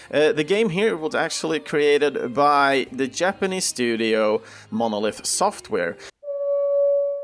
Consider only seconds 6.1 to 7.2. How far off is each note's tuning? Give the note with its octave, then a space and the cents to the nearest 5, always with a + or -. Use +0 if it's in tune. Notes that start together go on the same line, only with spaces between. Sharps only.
C#5 +35